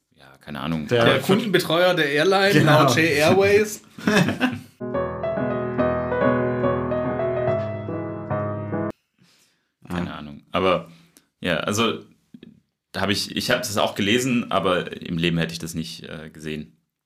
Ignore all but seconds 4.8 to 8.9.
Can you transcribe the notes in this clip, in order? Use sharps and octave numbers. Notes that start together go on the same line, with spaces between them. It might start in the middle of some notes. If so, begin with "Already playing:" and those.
Already playing: B2 G#3
E2 C#5
E5
B2 G#3
D#5
E2 D#5
B4
B2 G#3 C#5
E2 C#5
D#5
B2 G#3
E5
D#5
G#2 E5
E3 G#3
G#2 D#5
E3 G#3